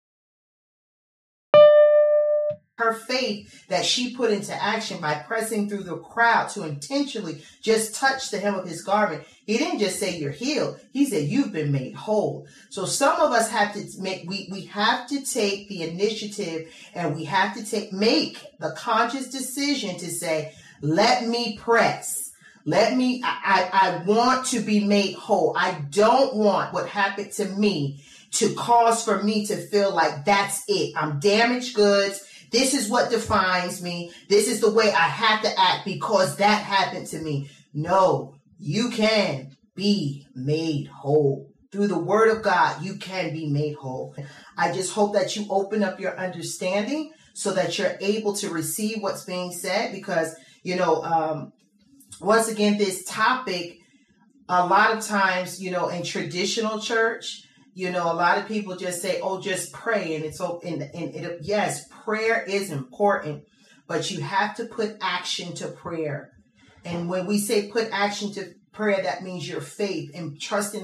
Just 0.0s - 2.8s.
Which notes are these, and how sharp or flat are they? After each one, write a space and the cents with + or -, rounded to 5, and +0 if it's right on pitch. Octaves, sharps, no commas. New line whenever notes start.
D5 +25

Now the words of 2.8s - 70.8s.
her faith that she put into action by pressing through the crowd to intentionally just touch the hem of his garment. He didn't just say you're healed. He said you've been made whole. So some of us have to make, we, we have to take the initiative and we have to take, make the conscious decision to say, let me press. Let me, I, I, I want to be made whole. I don't want what happened to me to cause for me to feel like that's it. I'm damaged goods. This is what defines me. This is the way I have to act because that happened to me. No, you can be made whole. Through the word of God, you can be made whole. I just hope that you open up your understanding so that you're able to receive what's being said because, you know, um, once again, this topic, a lot of times, you know, in traditional church, you know, a lot of people just say, "Oh, just pray," and it's so. And, and it, yes, prayer is important, but you have to put action to prayer. And when we say put action to prayer, that means your faith and trusting